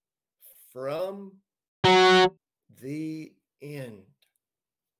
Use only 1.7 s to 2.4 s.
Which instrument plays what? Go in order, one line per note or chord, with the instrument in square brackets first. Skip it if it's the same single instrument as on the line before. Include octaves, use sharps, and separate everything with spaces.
[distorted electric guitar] F#3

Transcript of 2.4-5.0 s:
the end.